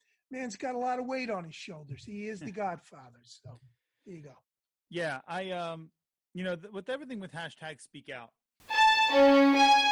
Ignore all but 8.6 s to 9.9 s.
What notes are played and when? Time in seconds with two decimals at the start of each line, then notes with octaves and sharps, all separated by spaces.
8.71 A5
9.12 C#4
9.54 G#5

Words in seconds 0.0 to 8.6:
man's got a lot of weight on his shoulders. He is the Godfather. So there you go. Yeah, I um, you know, th- with everything with hashtag Speak Out,